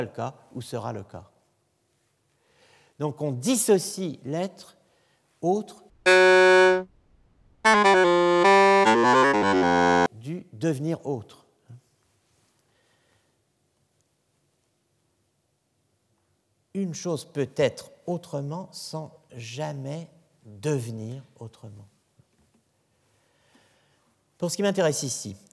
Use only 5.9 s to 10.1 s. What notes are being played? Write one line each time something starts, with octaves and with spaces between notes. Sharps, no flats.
F#3
A3
G#3
G3
F#3
F3
G3
A2
A#2
B2
C3
C#3
G#2
G2
F#2
F2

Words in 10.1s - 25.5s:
du devenir autre. Une chose peut être autrement sans jamais devenir autrement. Pour ce qui m'intéresse ici,